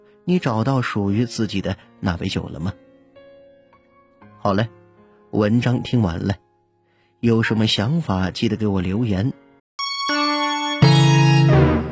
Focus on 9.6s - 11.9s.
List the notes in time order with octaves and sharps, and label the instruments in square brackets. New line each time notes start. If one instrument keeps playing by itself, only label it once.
[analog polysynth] C#6
D4 C#6
[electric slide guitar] C#3 E3 A4 [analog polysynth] G#5 A#5
[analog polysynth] D#2 B2